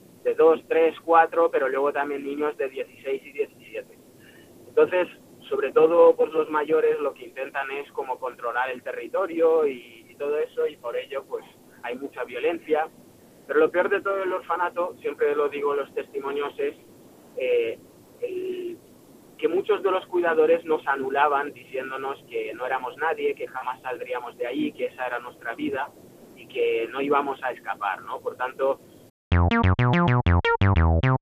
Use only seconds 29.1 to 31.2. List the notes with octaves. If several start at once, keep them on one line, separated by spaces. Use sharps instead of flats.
F2
A#3
F#2
B2
F3
B2
F2
A#4
G2
E2
C3